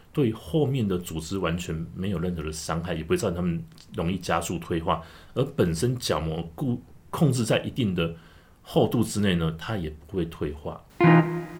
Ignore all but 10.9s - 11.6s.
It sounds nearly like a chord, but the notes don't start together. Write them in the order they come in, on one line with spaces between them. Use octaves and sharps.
F4 E3 D#4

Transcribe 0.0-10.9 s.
对后面的组织完全没有任何的伤害，也不会造成他们容易加速退化。而本身角膜固控制在一定的厚度之内呢，它也不会退化。